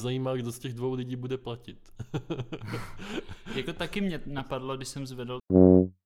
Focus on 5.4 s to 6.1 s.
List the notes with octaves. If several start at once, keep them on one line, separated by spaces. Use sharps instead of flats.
F#2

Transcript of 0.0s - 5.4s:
zajímá, kdo z těch dvou lidí bude platit. jako taky mě napadlo, když jsem zvedl